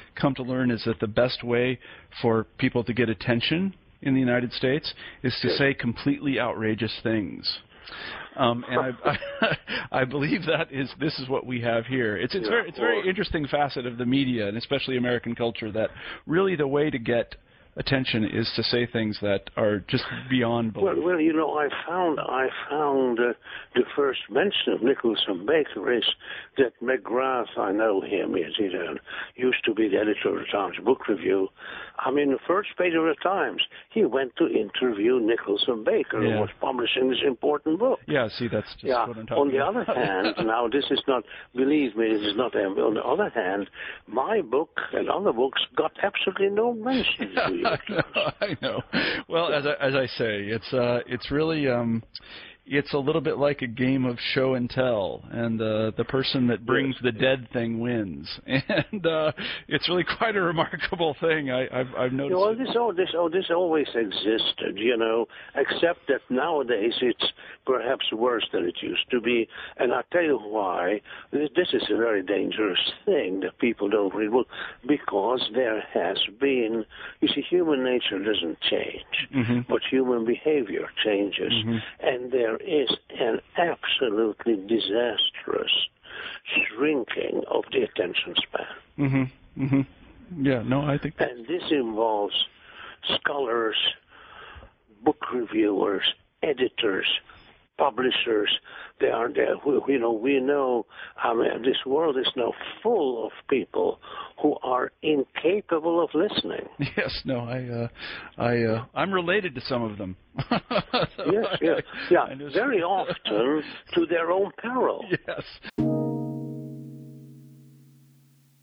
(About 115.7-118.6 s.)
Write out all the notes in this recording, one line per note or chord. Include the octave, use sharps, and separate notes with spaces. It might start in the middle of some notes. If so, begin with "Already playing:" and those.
C#3 A#3 B3 D#4 G#4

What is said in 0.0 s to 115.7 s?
come to learn is that the best way for people to get attention in the United States is to say completely outrageous things. Um, and I, I, I believe that is this is what we have here. It's it's Yeah, very it's a very interesting facet of the media and especially American culture that really the way to get attention is to say things that are just beyond belief. Well, well, you know, I found I found uh, the first mention of Nicholson Baker is that McGrath. I know him. He's, he uh, used to be the editor of the Times Book Review. I mean, the first page of the Times, he went to interview Nicholson Baker, Yeah. who was publishing this important book. yeah, see, that's just Yeah. what I'm talking about. On the about. other hand, now this is not. Believe me, this is not. um, On the other hand, my book and other books got absolutely no mention. I know. Well, as I, as I say, it's uh, it's really um, it's a little bit like a game of show and tell, and uh, the person that brings the dead thing wins, and uh, it's really quite a remarkable thing. I, I've, I've noticed. Well, this, oh, this, oh, this always existed, you know, except that nowadays it's perhaps worse than it used to be, and I'll tell you why. This, this is a very dangerous thing that people don't read well, because there has been, you see, human nature doesn't change, Mhm. but human behavior changes, Mhm. and there is an absolutely disastrous shrinking of the attention span. Mm-hmm. Mm-hmm. Yeah. No, I think. And this involves scholars, book reviewers, editors, publishers. They are there. We, you know, we know. I mean, this world is now full of people who are incapable of listening. Yes. No. I. Uh, I. Uh, I'm related to some of them. Yes, yes, yeah. Very often to their own peril. Yes.